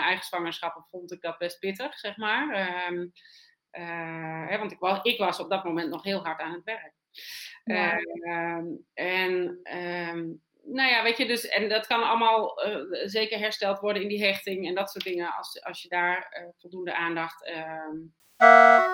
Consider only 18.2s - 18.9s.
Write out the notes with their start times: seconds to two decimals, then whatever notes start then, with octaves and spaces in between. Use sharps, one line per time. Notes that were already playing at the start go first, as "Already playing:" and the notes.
18.41 A#3 E5 F#5
18.78 F#4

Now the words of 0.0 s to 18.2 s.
eigen zwangerschappen, vond ik dat best pittig, zeg maar. Hè, want ik was, ik was op dat moment nog heel hard aan het werk. Ehm, en um, nou ja, weet je, dus, en dat kan allemaal uh, zeker hersteld worden in die hechting en dat soort dingen, als, als je daar uh, voldoende aandacht um,